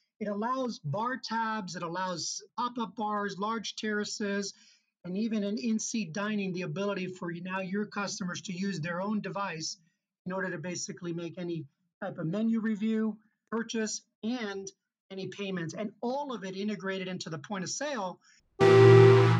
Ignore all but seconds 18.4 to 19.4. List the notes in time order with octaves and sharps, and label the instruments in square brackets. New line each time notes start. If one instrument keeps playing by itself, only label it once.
[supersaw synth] A#2 E3 [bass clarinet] G4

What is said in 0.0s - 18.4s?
it allows bar tabs, it allows pop up bars, large terraces, and even in in-seat dining, the ability for now your customers to use their own device in order to basically make any type of menu review, purchase, and any payments, and all of it integrated into the point of sale